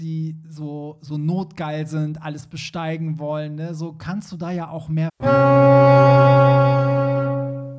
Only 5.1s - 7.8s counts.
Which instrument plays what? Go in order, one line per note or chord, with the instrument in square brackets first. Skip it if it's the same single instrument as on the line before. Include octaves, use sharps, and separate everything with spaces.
[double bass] C3 C#4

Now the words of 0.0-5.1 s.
sie so, so notgeil sind, alles besteigen wollen, ne? so kannst du da ja auch mehr